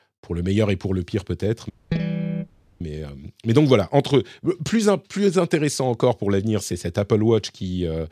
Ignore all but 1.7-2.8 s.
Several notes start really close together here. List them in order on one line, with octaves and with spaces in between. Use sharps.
E3 G#3 G3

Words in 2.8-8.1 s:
Mais, mais donc voilà, entre plus, plus intéressant encore pour l'avenir, c'est cet Apple Watch qui